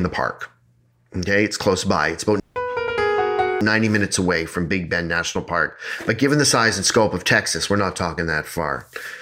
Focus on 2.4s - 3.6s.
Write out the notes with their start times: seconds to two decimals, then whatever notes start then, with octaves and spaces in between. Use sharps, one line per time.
2.56 B4
2.77 A#4
2.88 A#4
2.98 G#4
3.18 F#4
3.39 F#4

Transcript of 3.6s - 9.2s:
90 minutes away from Big Bend National Park. But given the size and scope of Texas, we're not talking that far.